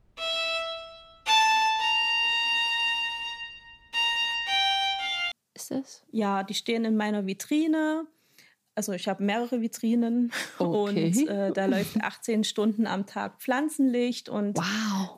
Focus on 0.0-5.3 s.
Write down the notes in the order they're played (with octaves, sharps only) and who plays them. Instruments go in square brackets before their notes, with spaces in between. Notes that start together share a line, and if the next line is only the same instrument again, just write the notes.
[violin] E5
A5
A#5
A#5
G5
F5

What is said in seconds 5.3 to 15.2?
ist das? Ja, die stehen in meiner Vitrine. Also ich habe mehrere Vitrinen Okay. und äh, da läuft 18 Stunden am Tag Pflanzenlicht und Wow.